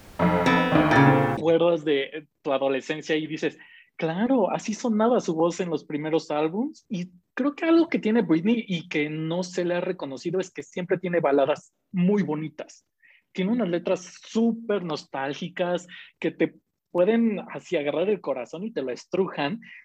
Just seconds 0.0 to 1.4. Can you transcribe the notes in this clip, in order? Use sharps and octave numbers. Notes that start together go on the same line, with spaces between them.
B1 F2
B3 C4
D2 D#3
A#2 C#3 G5 A6
D3 C4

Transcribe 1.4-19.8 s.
acuerdas de tu adolescencia y dices, claro, así sonaba su voz en los primeros álbums y creo que algo que tiene Britney y que no se le ha reconocido es que siempre tiene baladas muy bonitas. Tiene unas letras súper nostálgicas que te pueden así agarrar el corazón y te lo estrujan.